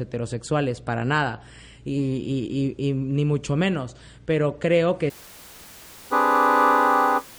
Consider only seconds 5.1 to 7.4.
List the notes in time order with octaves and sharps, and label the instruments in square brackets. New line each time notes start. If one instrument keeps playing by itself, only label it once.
[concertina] C4 D4 G4 G#4 B4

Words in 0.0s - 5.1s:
heterosexuales, para nada. Y, y, y, y ni mucho menos. Pero creo que